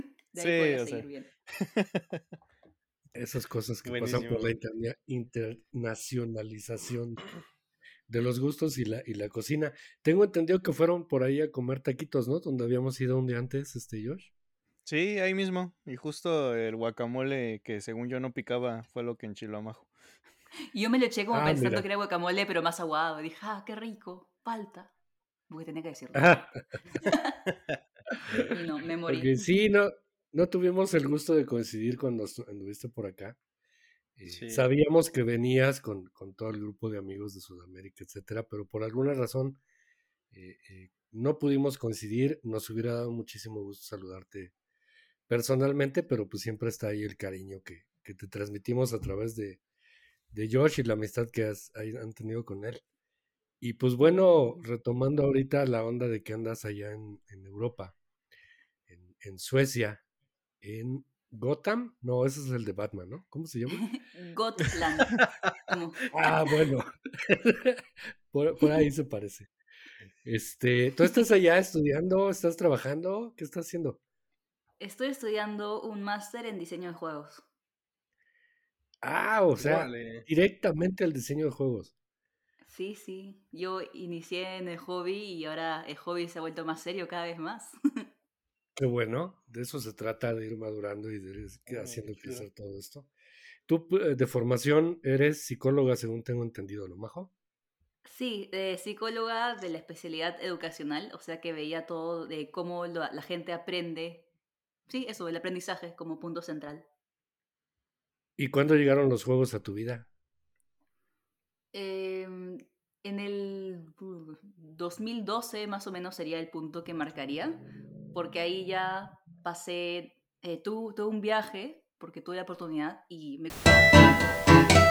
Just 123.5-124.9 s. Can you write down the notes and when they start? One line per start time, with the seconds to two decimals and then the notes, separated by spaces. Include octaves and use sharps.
123.66 D2 E5
123.93 C#3 E3 A3 D4
124.20 D2
124.47 C#3 E3 A3 D4
124.70 F#5
124.75 E5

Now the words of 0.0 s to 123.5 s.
de ahí Sí, podía o sea. seguir bien. Esas cosas que pasan por la interna- internacionalización de los gustos y la, y la cocina. Tengo entendido que fueron por ahí a comer taquitos, ¿no? Donde habíamos ido un día antes, este Josh. Sí, ahí mismo. Y justo el guacamole que según yo no picaba fue lo que enchiló a Majo. Y yo me lo eché como Ah, pensando mira. que era guacamole, pero más aguado. Y dije, ah, qué rico, falta. Porque tenía que decirlo. Y no, me morí. Porque sí, no, no tuvimos el gusto de coincidir cuando anduviste por acá. Sabíamos que venías con, con todo el grupo de amigos de Sudamérica, etcétera, pero por alguna razón eh, eh, no pudimos coincidir. Nos hubiera dado muchísimo gusto saludarte personalmente, pero pues siempre está ahí el cariño que, que te transmitimos a través de, de Josh y la amistad que has, han tenido con él. Y pues bueno, retomando ahorita la onda de que andas allá en, en Europa, en Suecia, en Gotham, no, ese es el de Batman, ¿no? ¿Cómo se llama? Gotland. Ah, bueno, por, por ahí se parece. Este, ¿tú estás allá estudiando? ¿Estás trabajando? ¿Qué estás haciendo? estoy estudiando un máster en diseño de juegos. Ah, o sea, directamente al diseño de juegos. Sí, sí. Yo inicié en el hobby y ahora el hobby se ha vuelto más serio cada vez más. Qué bueno, de eso se trata, de ir madurando y de ir haciendo chido. crecer todo esto. Tú eh, de formación eres psicóloga, según tengo entendido, ¿no, Majo? Sí, de psicóloga de la especialidad educacional, o sea que veía todo de cómo lo- la gente aprende. Sí, eso, el aprendizaje como punto central. ¿Y cuándo llegaron los juegos a tu vida? Em, en el uh, 2012 más o menos sería el punto que marcaría, porque ahí ya pasé, eh, tu- tuve un viaje, porque tuve la oportunidad y me